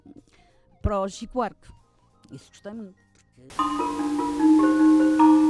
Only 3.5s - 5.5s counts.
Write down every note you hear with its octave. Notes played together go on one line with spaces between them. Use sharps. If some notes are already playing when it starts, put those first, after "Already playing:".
D4 C6 D#6
F4 A#4
D4
F4 A#4
D#4
G4 C5
D#4
G4 C5
D#4 A#5 D6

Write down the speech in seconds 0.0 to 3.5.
para o Chico Arco. Isso gostei muito.